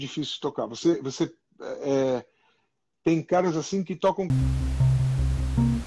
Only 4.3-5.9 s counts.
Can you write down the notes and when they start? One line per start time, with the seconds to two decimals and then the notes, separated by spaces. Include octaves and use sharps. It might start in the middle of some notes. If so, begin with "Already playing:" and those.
Already playing: C3 C4
4.41 C2
4.60 C2
4.80 C3
4.99 C3
5.18 C2
5.38 C2
5.57 C3 A#3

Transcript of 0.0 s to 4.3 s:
difícil tocar. Você, você é, tem caras assim que tocam